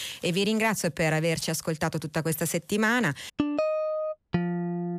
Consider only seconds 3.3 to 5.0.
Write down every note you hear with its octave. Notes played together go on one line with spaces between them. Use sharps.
D4
D#5
F3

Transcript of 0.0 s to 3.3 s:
e vi ringrazio per averci ascoltato tutta questa settimana.